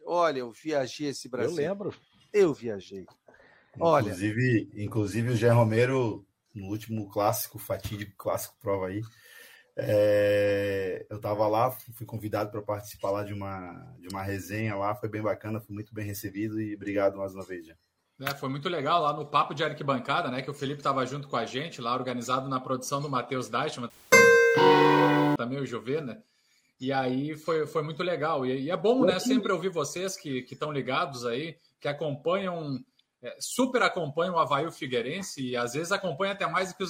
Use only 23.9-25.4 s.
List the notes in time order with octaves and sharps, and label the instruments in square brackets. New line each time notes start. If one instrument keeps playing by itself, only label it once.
[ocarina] A#4 [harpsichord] C5
[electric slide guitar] D3 A#5 [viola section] F#4 B4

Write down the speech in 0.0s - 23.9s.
Olha, eu viajei esse Brasil. Eu lembro. Eu viajei. Olha. Inclusive, inclusive o Gé Romero, no último clássico, fatídico clássico prova aí, é, eu estava lá, fui convidado para participar lá de uma, de uma resenha lá, foi bem bacana, fui muito bem recebido e obrigado mais uma vez, já. É, foi muito legal lá no Papo de Arquibancada, né? Que o Felipe estava junto com a gente, lá organizado na produção do Matheus Deichmann,